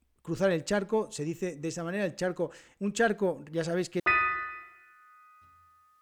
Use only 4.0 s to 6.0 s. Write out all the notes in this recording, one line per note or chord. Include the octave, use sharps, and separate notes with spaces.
D#6 F#6 A6 B6 D#7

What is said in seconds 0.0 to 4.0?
cruzar el charco, se dice de esa manera, el charco, un charco ya sabéis que